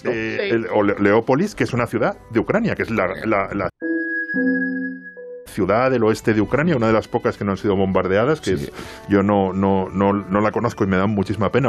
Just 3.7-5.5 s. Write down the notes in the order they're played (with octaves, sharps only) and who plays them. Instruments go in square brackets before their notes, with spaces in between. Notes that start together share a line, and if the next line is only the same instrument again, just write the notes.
[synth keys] D#4 E4 B4 [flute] G#6
[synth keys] F#3 C4 B4
B4